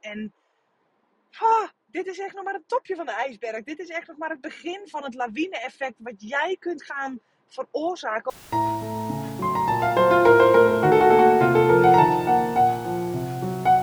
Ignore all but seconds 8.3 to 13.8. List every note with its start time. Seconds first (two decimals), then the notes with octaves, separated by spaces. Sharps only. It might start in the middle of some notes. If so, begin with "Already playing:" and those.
8.52 A2 A#5
8.81 A3
9.10 C#3
9.39 F#3 C6
9.55 A#5
9.67 A#2 A5
9.82 F5
9.96 F#3 C5
10.11 F4
10.25 A2 A#4
10.40 C5
10.54 A3 A#4
10.68 A#4
10.83 D#3 F#4
10.92 A4
11.01 F#4
11.10 A#3 A4
11.19 F#4
11.40 C3 F4
11.55 A4
11.69 F3 A#4
11.84 F#5
11.94 A#5
11.98 D#3 A5
12.27 A#3 F#5
12.56 A#2 F#5
12.85 F3
13.14 C3
13.42 F#3
13.65 F#5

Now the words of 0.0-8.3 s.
En ah, dit is echt nog maar het topje van de ijsberg. Dit is echt nog maar het begin van het lawine-effect. Wat jij kunt gaan veroorzaken